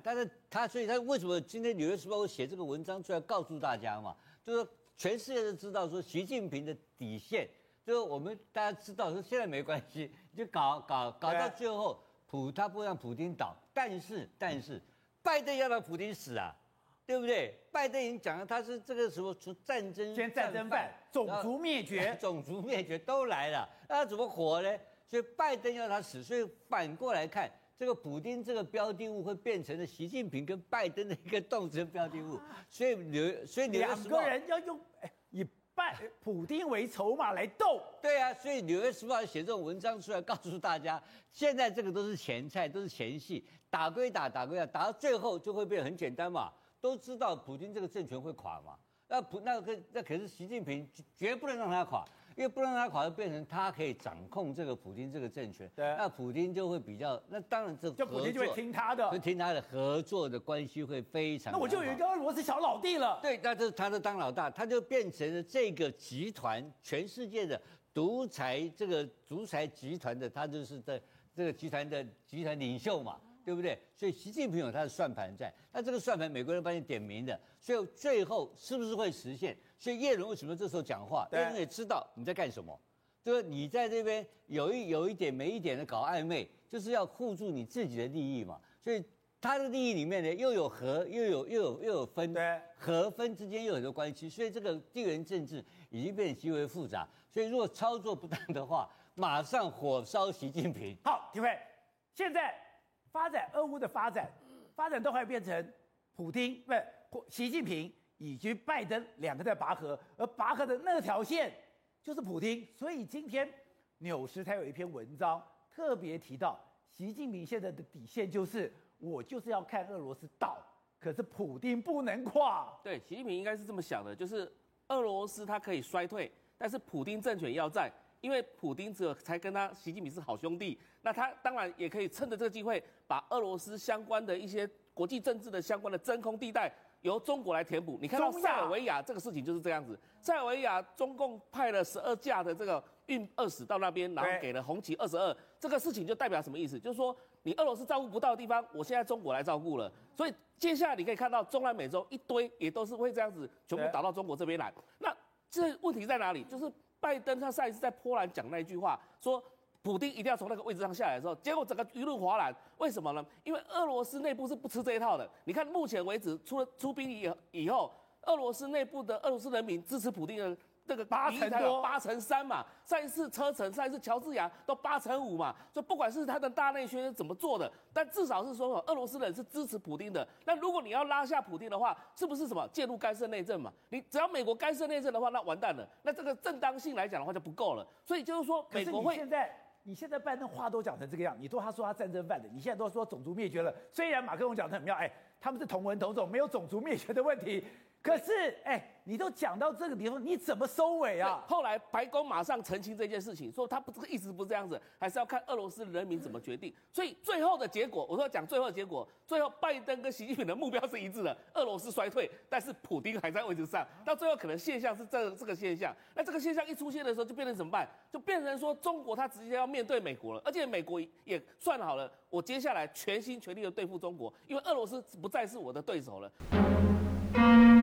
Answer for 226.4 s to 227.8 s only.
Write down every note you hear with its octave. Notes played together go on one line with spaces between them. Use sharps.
F2 G3 G#3
A#3 B4